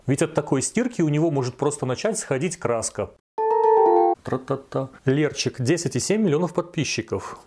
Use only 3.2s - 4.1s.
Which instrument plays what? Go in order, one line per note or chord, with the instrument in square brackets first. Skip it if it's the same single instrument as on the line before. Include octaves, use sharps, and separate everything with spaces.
[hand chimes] A4 A5
A#4 A#5
A4 A5
G4 G5
F4 F5
G4 G5